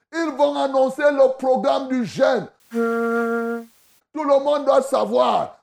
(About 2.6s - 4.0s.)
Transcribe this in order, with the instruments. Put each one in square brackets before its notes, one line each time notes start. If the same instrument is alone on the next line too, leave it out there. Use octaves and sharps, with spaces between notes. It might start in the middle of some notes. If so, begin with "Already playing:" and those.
[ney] A#3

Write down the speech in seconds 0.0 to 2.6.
ils vont annoncer le programme du jeûne.